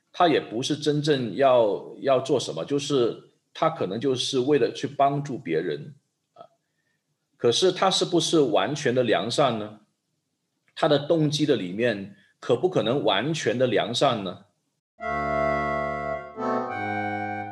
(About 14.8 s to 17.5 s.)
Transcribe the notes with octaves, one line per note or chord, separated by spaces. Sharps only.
D2 A3 E5 F5
B2 A3 B3 C4 A4
G#2 F#5 G5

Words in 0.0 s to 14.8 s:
他也不是真正要要做什么，就是他可能就是为了去帮助别人啊。可是他是不是完全的良善呢？他的动机的里面可不可能完全的良善呢？